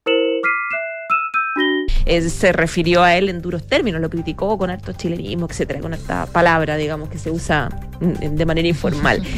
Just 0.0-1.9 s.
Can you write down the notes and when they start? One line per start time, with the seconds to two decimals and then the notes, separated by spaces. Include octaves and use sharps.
0.06 E4 A#4 C5 C#7 E7 F#7
0.43 D6 F6 B6 C7 D#7
0.71 E5 F#6 C7 E7
1.10 E6 F6 D#7 E7
1.34 E6 G6 D#7
1.56 D4 F#4 A#6 G7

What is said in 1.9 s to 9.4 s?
eh, se refirió a él en duros términos, lo criticó con harto chilenismo, etcétera, con esta palabra, digamos, que se usa mm, de manera informal.